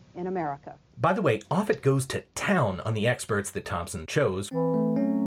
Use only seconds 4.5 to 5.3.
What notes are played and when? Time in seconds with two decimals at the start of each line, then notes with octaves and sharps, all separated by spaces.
4.51 E3 C4
4.74 A3
4.96 F#3 C#4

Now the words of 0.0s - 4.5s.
in America. By the way, Offit goes to town on the experts that Thompson chose